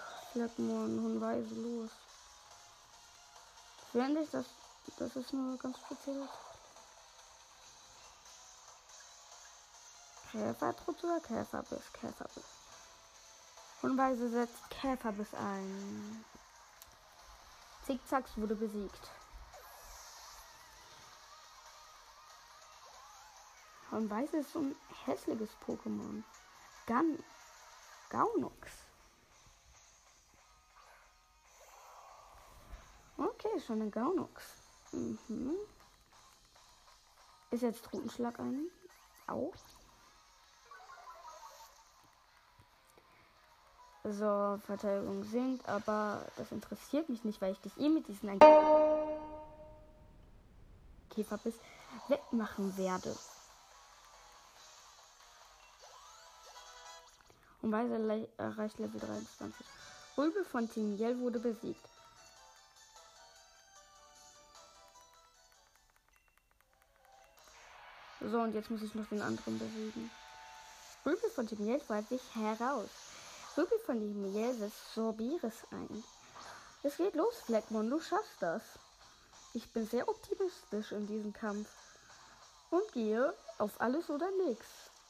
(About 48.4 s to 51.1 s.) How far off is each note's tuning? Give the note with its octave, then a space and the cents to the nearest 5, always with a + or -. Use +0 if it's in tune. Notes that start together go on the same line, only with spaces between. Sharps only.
D#4 -25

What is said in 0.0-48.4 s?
Fleckmann und Weisel los. Finde ich, das, das ist nur ganz speziell. Käfertruppe oder Käferbiss? Käferbiss. Hunweise setzt Käferbiss ein. Zickzacks wurde besiegt. Hunweise ist so ein hässliches Pokémon. Gan Gaunux. Okay, schon ein Gaunux. Mhm. Ist jetzt Rutenschlag ein? Auch. So, Verteidigung sinkt, aber das interessiert mich nicht, weil ich dich eh mit diesem ein